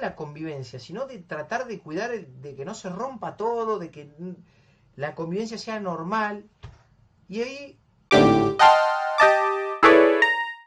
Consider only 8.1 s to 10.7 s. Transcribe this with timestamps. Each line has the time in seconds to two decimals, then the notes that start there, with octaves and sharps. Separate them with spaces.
8.11 G#1 A2 D3 G4 D6
8.59 D#5 F#5 G5 A5 C6 F6
9.18 G4 D#5 A5 D6
9.83 E4 G#4 A4 B4 C#5 D5
10.22 A#5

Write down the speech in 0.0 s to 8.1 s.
la convivencia, sino de tratar de cuidar de que no se rompa todo, de que la convivencia sea normal. Y ahí